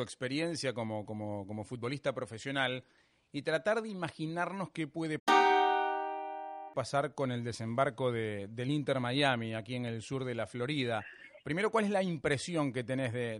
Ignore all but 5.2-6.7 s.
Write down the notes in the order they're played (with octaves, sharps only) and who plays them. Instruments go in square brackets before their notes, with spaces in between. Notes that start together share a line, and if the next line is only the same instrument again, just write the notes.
[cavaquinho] D#4 G4 F#5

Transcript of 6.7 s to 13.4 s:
pasar con el desembarco de, del Inter Miami aquí en el sur de la Florida. Primero, ¿cuál es la impresión que tenés de,